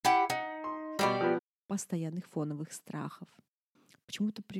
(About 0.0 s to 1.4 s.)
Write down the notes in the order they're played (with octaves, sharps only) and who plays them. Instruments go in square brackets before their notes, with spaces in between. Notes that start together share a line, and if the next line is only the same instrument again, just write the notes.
[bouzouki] E4 G4 F#5
[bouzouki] D#4 [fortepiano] F#5
[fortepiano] C6
[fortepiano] B2 G3 [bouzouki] F#4 G4 D5
[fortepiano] F3 B3